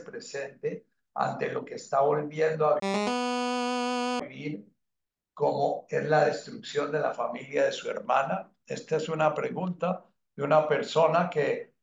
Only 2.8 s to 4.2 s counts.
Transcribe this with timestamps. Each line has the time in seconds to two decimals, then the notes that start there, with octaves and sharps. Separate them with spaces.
2.82 G3
2.94 G#3
3.07 B3